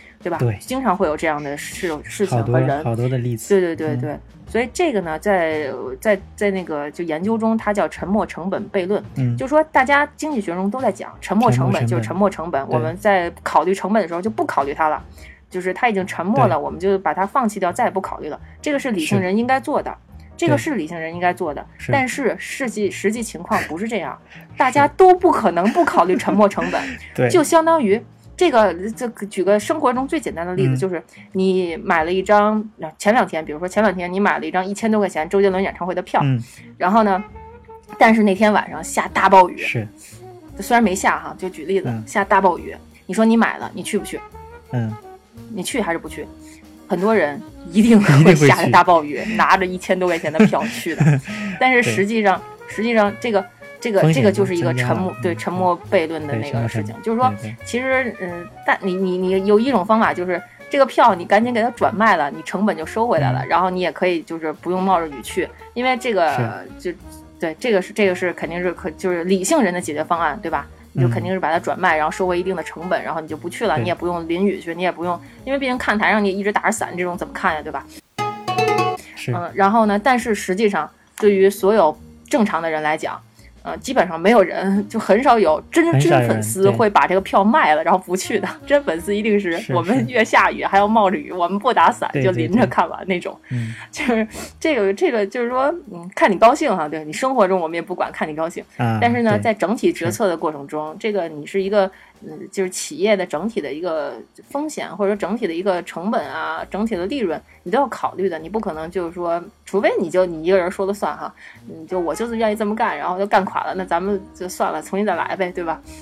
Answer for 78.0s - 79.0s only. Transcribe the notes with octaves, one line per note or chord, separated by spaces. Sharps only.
G#4
F#4
A4
G#4
F#4